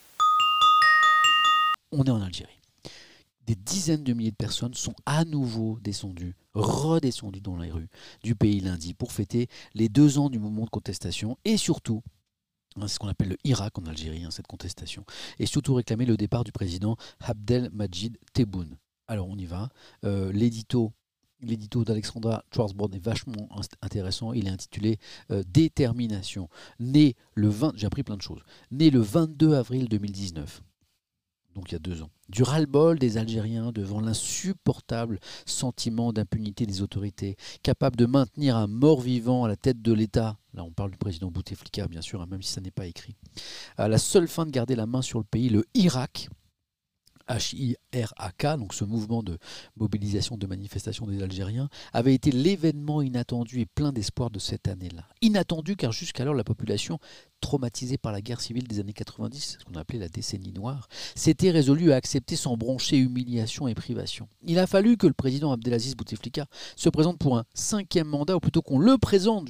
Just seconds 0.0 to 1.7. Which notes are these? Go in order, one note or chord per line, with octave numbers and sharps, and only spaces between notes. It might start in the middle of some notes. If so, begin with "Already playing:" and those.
D#6
F7
D#6
A#6
D#6
F7
D#6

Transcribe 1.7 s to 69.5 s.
On est en Algérie des dizaines de milliers de personnes sont à nouveau descendues, redescendues dans les rues du pays lundi pour fêter les deux ans du mouvement de contestation et surtout hein, c'est ce qu'on appelle le Irak en Algérie, hein, cette contestation, et surtout réclamer le départ du président Abdelmajid Tebboune. Alors on y va. Euh, l'édito L'édito d'Alexandra Schwarzborn est vachement intéressant. Il est intitulé euh, Détermination. Né le 20, j'ai appris plein de choses. Né le 22 avril 2019 donc il y a deux ans, du ras-le-bol des Algériens devant l'insupportable sentiment d'impunité des autorités, capable de maintenir un mort-vivant à la tête de l'État. Là, on parle du président Bouteflika, bien sûr, hein, même si ça n'est pas écrit. À la seule fin de garder la main sur le pays, le Irak, HIRAK, donc ce mouvement de mobilisation de manifestation des Algériens, avait été l'événement inattendu et plein d'espoir de cette année-là. Inattendu car jusqu'alors la population traumatisé par la guerre civile des années 90, ce qu'on appelait la décennie noire, s'était résolu à accepter sans broncher humiliation et privation. Il a fallu que le président Abdelaziz Bouteflika se présente pour un cinquième mandat, ou plutôt qu'on le présente,